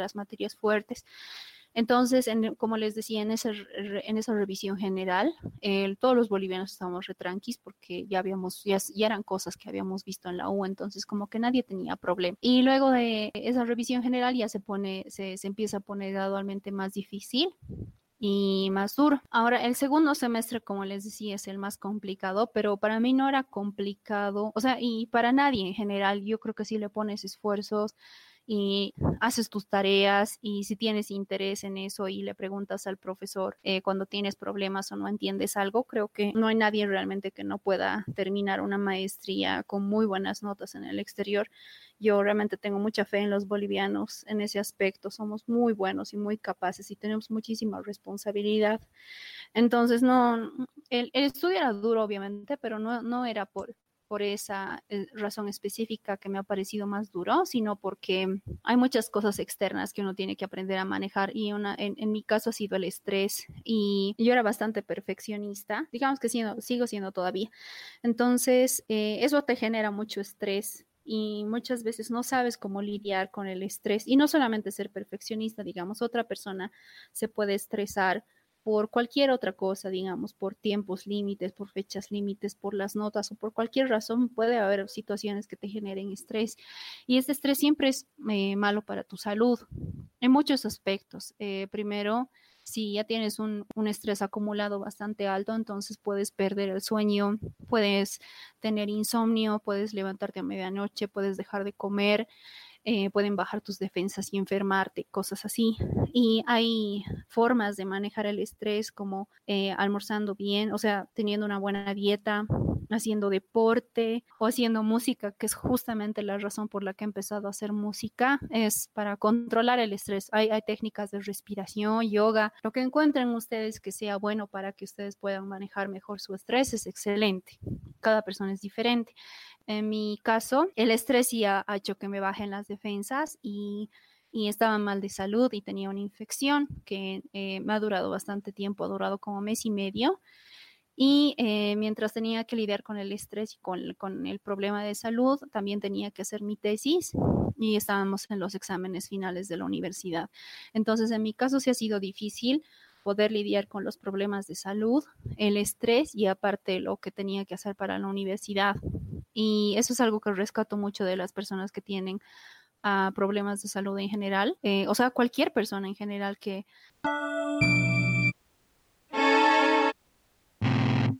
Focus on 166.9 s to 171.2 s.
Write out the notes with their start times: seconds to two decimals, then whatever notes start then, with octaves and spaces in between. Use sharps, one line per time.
167.04 D4 E5
167.61 B2 F3 F#3 D7
169.15 C#4 D#4 A4
170.62 A2 C3